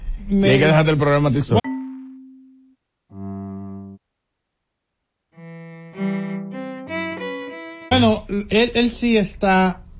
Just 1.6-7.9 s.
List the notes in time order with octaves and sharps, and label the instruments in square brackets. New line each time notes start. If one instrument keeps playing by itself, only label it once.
[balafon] C4
[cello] G2
E3
E3 G3
C4
F#2 E4
C#4 B4
E4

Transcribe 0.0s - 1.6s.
me- y hay que dejarte el programa a ti solo.